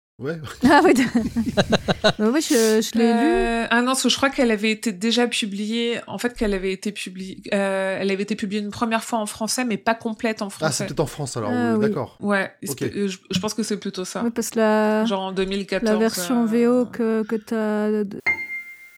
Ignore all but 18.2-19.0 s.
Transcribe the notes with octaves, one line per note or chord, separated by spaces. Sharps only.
C7